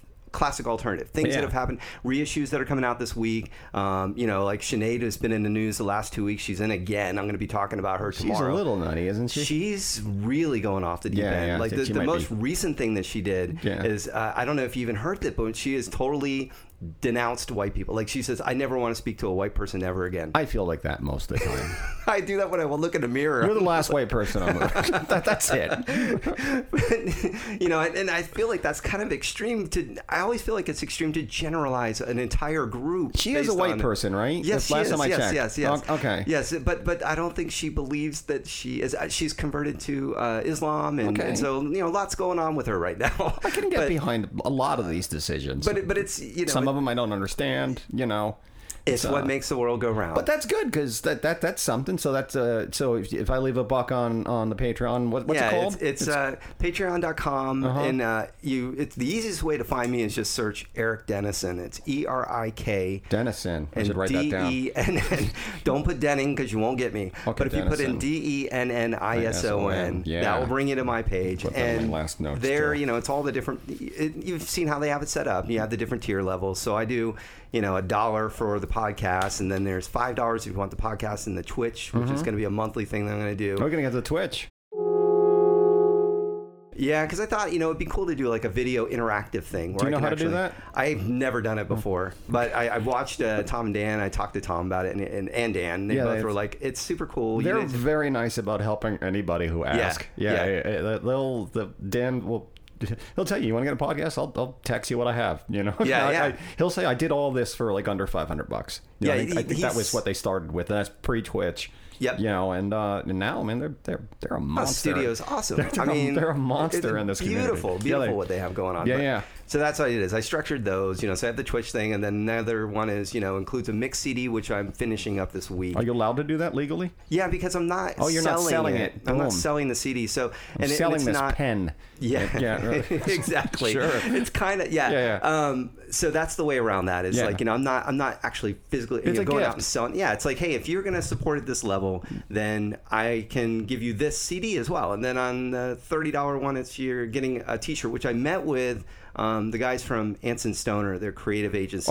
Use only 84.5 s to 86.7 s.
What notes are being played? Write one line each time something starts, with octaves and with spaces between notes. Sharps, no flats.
F3 F#4 G#4